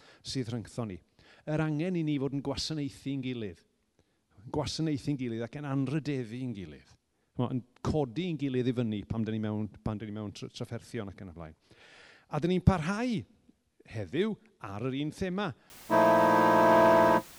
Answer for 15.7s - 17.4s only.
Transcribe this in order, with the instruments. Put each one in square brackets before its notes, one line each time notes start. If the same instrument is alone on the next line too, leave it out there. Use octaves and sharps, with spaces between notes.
[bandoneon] A#2 F3 A3 D#4 E4